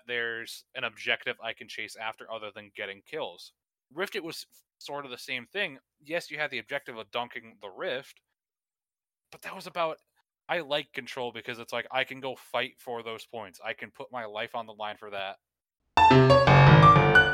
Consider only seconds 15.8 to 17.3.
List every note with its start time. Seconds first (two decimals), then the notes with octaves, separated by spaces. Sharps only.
15.97 A5
16.11 C3
16.30 C#5
16.47 F#1
16.67 G#1
16.82 D6
16.96 G1
17.15 F#6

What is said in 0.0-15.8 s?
There's an objective I can chase after other than getting kills. Rift, it was sort of the same thing. Yes, you had the objective of dunking the Rift, but that was about. I like control because it's like I can go fight for those points. I can put my life on the line for that